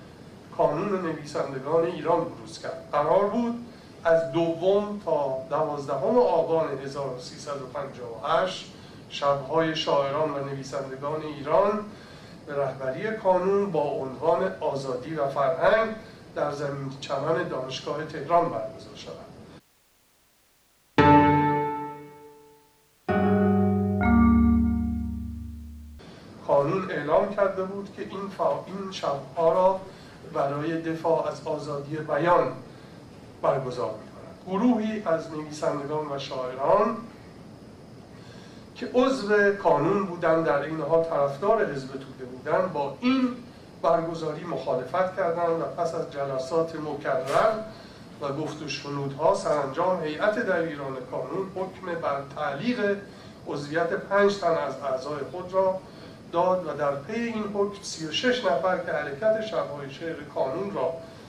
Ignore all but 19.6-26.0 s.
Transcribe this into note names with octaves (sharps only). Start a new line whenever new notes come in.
D3 A4
G2 G#3 F#4 D#5
D2 A#3 D6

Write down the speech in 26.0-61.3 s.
کانون اعلام کرده بود که این, فا... این شبها را برای دفاع از آزادی بیان برگزار گروهی از نویسندگان و شاعران که عضو کانون بودن در این حال طرفدار حزب توده بودن با این برگزاری مخالفت کردند و پس از جلسات مکرر و گفت و شنودها سرانجام هیئت در ایران کانون حکم بر تعلیق عضویت پنج تن از اعضای خود را داد و در پی این حکم 36 نفر که حرکت شبهای شعر کانون را